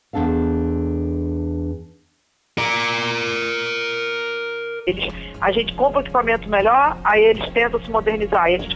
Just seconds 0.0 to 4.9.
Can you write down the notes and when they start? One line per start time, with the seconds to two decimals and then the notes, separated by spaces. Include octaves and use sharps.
0.13 E2 E3 D4 A4 F5
2.58 A#4 D5